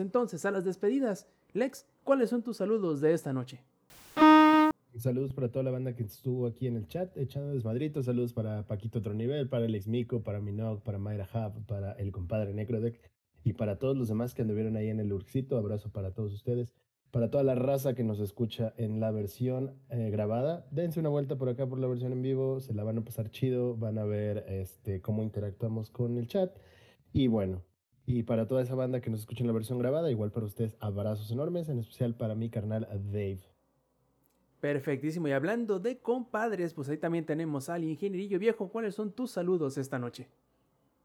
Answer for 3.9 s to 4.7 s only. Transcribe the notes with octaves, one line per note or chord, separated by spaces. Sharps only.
D#4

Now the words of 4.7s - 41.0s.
Saludos para toda la banda que estuvo aquí en el chat echando desmadritos. Saludos para Paquito Otro Nivel, para Alex Mico, para Minog, para Mayra Hub, para el compadre Necrodeck y para todos los demás que anduvieron ahí en el Urxito. Abrazo para todos ustedes. Para toda la raza que nos escucha en la versión eh, grabada, dense una vuelta por acá por la versión en vivo. Se la van a pasar chido. Van a ver este, cómo interactuamos con el chat. Y bueno, y para toda esa banda que nos escucha en la versión grabada, igual para ustedes, abrazos enormes, en especial para mi carnal Dave. Perfectísimo. Y hablando de compadres, pues ahí también tenemos al ingenierillo viejo. ¿Cuáles son tus saludos esta noche?